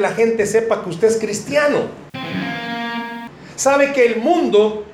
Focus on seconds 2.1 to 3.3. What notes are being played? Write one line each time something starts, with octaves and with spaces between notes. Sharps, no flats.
C4
E3
F#2
A#3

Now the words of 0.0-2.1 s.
la gente sepa que usted es cristiano?